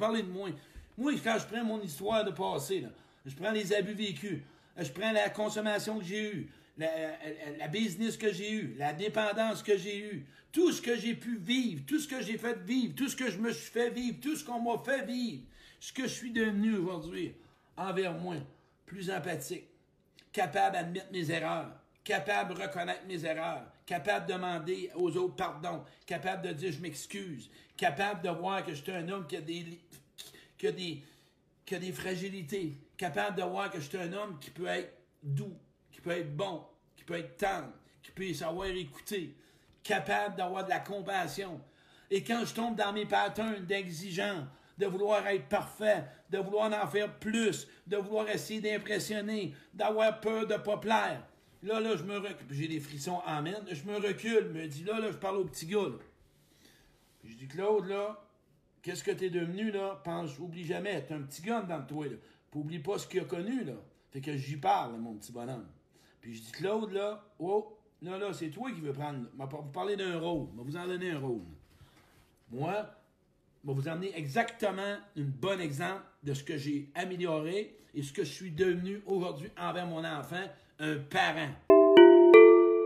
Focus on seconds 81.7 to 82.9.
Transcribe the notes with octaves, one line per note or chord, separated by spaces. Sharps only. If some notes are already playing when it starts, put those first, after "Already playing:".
Already playing: D#4 G4 E5
F4
A4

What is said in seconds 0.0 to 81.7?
Parlez de moi. Moi, quand je prends mon histoire de passé, je prends les abus vécus, je prends la consommation que j'ai eue, la, business que j'ai eue, la dépendance que j'ai eue, tout ce que j'ai pu vivre, tout ce que j'ai fait vivre, tout ce que je me suis fait vivre, tout ce qu'on m'a fait vivre, ce que je suis devenu aujourd'hui envers moi, plus empathique, capable d'admettre mes erreurs, capable de reconnaître mes erreurs, capable de demander aux autres pardon, capable de dire je m'excuse, capable de voir que je suis un homme qui a des, qui a des, qui a des fragilités, capable de voir que je suis un homme qui peut être doux, qui peut être bon, qui peut être tendre, qui peut savoir écouter, capable d'avoir de la compassion. Et quand je tombe dans mes patterns d'exigence, de vouloir être parfait, de vouloir en faire plus, de vouloir essayer d'impressionner, d'avoir peur de pas plaire. Là, là, je me recule. J'ai des frissons, amen. Je me recule, me dis là, là, je parle au petit gars. Puis je dis, Claude, là, qu'est-ce que t'es devenu, là? Pense, oublie jamais, t'es un petit gars dans toi, là. Puis oublie pas ce qu'il a connu, là. Fait que j'y parle, mon petit bonhomme. Puis je dis, Claude, là, oh, là, là, c'est toi qui veux prendre. Vous parler d'un rôle. M'a vous en donner un rôle. Moi, vais vous emmener exactement un bon exemple de ce que j'ai amélioré et ce que je suis devenu aujourd'hui envers mon enfant, un parent.